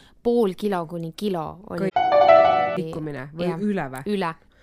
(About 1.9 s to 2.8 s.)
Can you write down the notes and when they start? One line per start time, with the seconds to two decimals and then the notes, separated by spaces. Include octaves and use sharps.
1.96 F#5
2.12 D5
2.21 F#5
2.28 E5
2.45 F#5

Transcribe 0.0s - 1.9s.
pool kilo kuni kilo oli.